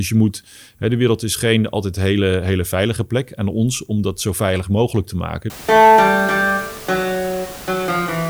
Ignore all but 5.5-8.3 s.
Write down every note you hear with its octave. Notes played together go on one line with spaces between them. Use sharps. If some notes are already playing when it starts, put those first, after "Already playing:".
A3
G3
G3
F#3
F#3
F3
E3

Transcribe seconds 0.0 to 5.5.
Dus je moet, hè, de wereld is geen altijd hele, hele veilige plek. En ons om dat zo veilig mogelijk te maken.